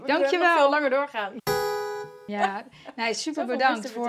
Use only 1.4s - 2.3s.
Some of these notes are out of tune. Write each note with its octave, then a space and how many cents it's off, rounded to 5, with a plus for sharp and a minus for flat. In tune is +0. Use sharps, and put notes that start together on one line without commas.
G#4 +0 B4 +0 G5 +5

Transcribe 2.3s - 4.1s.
Ja, nee, super bedankt voor.